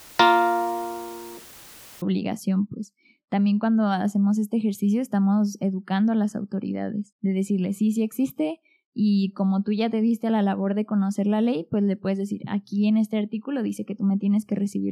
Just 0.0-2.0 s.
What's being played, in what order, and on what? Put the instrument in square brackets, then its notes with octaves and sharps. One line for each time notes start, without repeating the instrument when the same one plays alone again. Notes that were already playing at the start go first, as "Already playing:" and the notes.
[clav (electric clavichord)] A#3 F4 A#4